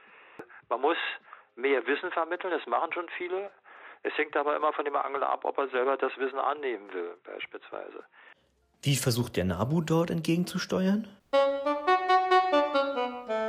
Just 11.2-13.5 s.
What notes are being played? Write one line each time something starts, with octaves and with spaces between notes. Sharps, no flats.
C#4
D4
F#4
F#4
F#4
D4
C#4
B3
A3